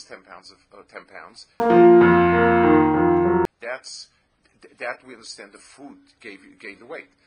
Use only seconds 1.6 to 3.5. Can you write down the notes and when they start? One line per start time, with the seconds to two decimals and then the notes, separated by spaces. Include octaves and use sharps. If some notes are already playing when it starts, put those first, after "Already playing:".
Already playing: A#3
1.70 F3
2.01 F2
2.32 A#3
2.63 D#3
2.94 F2
3.25 F#3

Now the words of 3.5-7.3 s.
that's that we understand the food gave gained the weight.